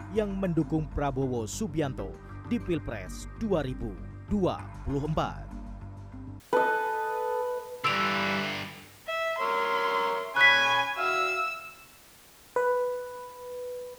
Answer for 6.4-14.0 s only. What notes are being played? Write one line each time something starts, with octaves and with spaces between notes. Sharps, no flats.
A4 B4 D#5
G2 D3 E3 G3 E5 E6 D7 F7
E5
A#4 C#5 E5 C6
C#4 G#5 B5 C#6 F#6 B6
F#4 E5 F5 E6
B4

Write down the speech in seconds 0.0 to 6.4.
yang mendukung Prabowo Subianto di Pilpres 2024